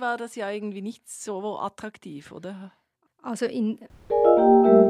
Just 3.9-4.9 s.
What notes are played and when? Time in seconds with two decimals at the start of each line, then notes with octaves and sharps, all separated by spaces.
4.10 G#4 A#4 D5 G#5
4.25 F4 D#5 F5 E6
4.37 A#3 G4 G5
4.63 G3 A3 G4 A#4 E5 E6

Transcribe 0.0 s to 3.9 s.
war das ja irgendwie nicht so attraktiv, oder? Also in,